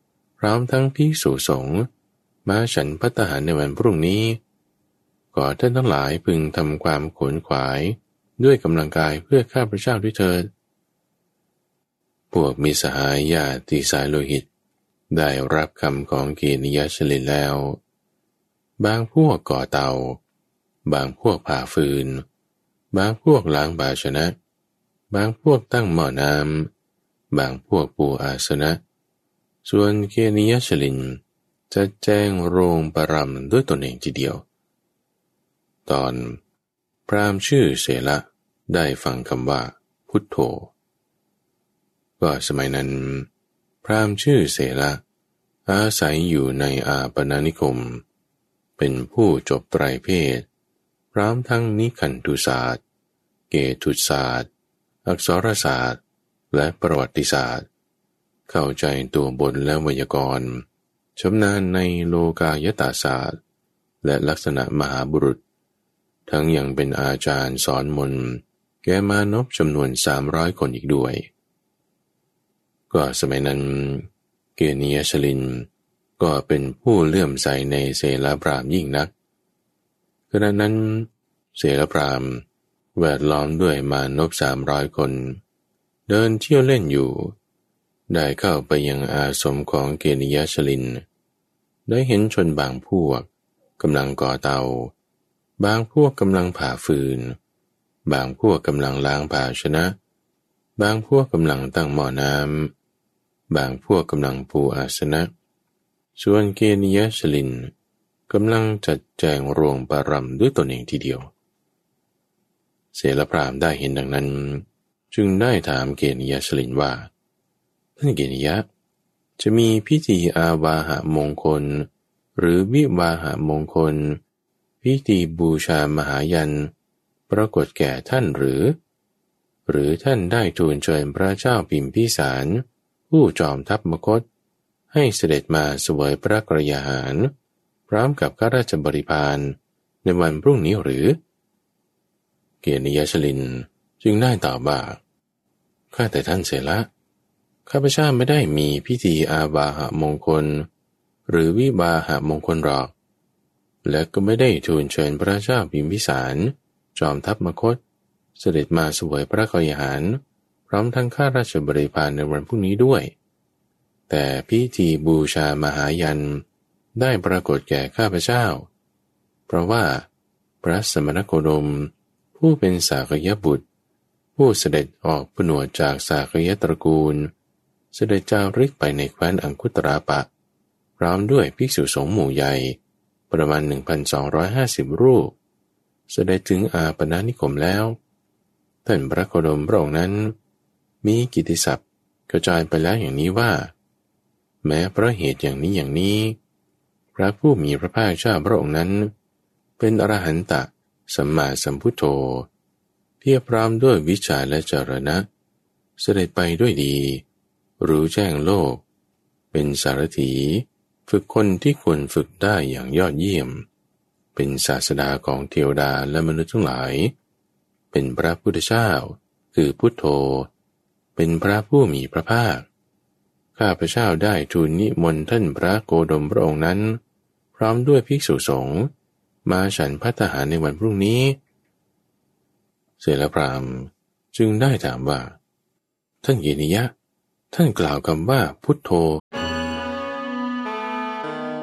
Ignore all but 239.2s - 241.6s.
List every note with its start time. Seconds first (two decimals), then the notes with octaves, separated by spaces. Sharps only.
239.34 E2 B3 C#4 F#6
239.76 B3
240.65 A3
241.23 D#3